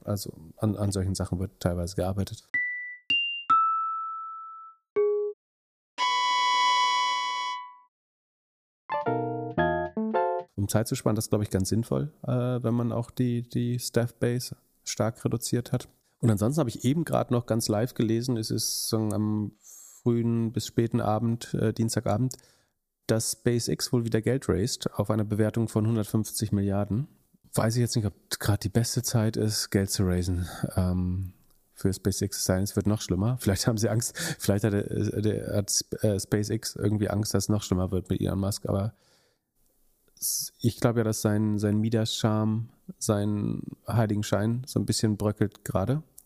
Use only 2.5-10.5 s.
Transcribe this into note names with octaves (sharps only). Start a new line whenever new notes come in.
B6
F7
E6
G#4
B5 C#6
D5 A5 C6
B2 D#4 A4 A#4 F5
E2 F4 D#5 F5 A5 G#6
A3
F#4 A4 C5 F5 A5